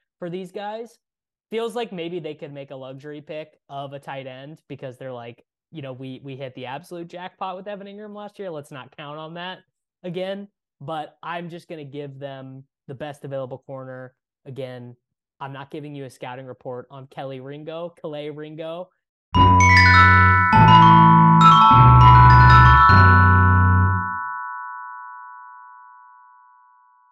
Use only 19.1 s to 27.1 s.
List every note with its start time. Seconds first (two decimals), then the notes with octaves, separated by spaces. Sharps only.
19.35 F#2 F#3 C#4 B5
19.60 C#7
19.69 B6
19.77 A6
19.86 F#6
19.94 E6
20.53 A2 E3 A3 A5
20.68 B5
20.82 C#6
21.41 E6
21.51 C#6
21.61 A5
21.71 C#2 B2 B3
22.01 B5
22.15 F#6
22.30 A6
22.40 F#6
22.50 E6 A6
22.65 C#6
22.77 E6
22.89 F#2 F#3 B3 F#6